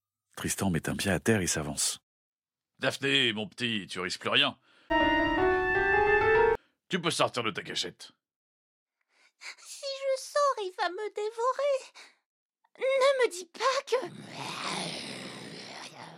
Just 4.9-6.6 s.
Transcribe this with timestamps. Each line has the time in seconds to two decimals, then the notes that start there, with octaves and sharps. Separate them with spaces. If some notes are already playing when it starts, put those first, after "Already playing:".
Already playing: D#4 E4 A#5
5.00 D4
5.19 E4
5.37 F#4 A5
5.75 G4
5.93 G#4
6.07 G#4
6.21 A4
6.35 A#4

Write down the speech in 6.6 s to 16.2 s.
Tu peux sortir de ta cachette. Si je sors, il va me dévorer. Ne me dis pas que...